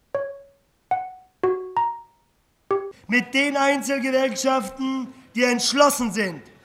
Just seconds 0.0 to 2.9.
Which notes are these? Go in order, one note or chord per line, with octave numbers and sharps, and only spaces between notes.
C#5
F#5
F#4
A#5
G4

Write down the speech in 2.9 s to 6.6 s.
mit den Einzelgewerkschaften, die entschlossen sind,